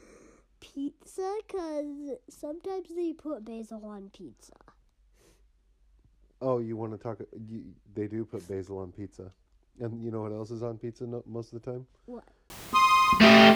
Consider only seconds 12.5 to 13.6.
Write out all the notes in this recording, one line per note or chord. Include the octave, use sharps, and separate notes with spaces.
C6 D#6
A3 G4 D#6